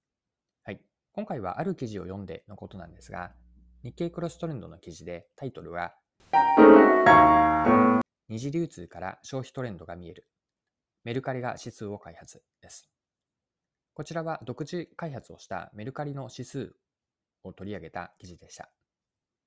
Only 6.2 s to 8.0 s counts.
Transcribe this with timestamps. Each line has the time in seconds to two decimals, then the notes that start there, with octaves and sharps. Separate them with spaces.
6.33 G5 A#5
6.57 G#3 A3 C4 C#4 D#4 A#4
6.76 F#4 E5
7.06 D#2 F5 A#5 C#6 G#6
7.65 A2 B3 C#6